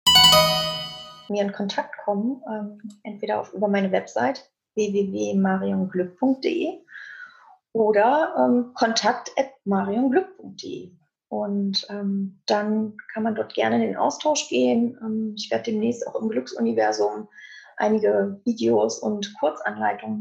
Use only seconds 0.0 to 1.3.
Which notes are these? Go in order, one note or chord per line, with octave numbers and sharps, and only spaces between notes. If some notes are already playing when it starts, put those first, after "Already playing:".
B5
F#5
B5
D#5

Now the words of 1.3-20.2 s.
mir in Kontakt kommen, ähm, entweder auf, über meine Website www.marionglück.de oder ähm, kontakt.marionglück.de. Und ähm, dann kann man dort gerne in den Austausch gehen. Ähm, ich werde demnächst auch im Glücksuniversum einige Videos und Kurzanleitungen